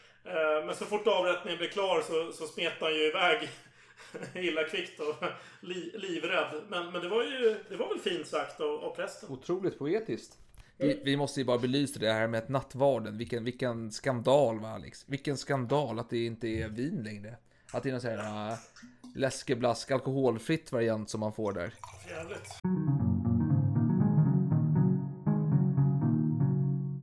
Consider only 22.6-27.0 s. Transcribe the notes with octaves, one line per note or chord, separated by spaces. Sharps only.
F#3
D#3
C#3
F#2 A#2
F#2 A#2
D#3
G#2 C#3
A#2 D#3
F#3
D#3 G#3
D#3
C#3 F#3
A#2 D#3
C#3 F#3
D#3 G#3
C#3 F#3
C#3 F#3
A#2 D#3
C#3 F#3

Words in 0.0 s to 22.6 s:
Eh, Men så fort avrättningen blev klar så, så smet han ju iväg illa kvickt och li, livrädd. Men, men det var ju det var väl fint sagt av, av prästen. Otroligt poetiskt. Vi, vi måste ju bara belysa det här med att nattvarden, vilken, vilken skandal va Alex? Vilken skandal att det inte är vin längre. Att det är någon sån här uh, läskeblask, alkoholfritt variant som man får där. Jävligt.